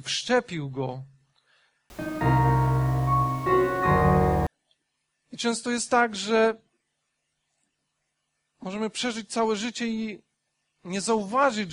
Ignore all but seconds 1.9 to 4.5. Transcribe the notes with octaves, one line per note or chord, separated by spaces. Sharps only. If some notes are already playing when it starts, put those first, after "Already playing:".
D#4
C2 F5 A#5
C#6
C#4 F#4 C5 C#5 F#5
F#1 D2 C6 D#6 A#6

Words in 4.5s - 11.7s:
I często jest tak, że możemy przeżyć całe życie i nie zauważyć,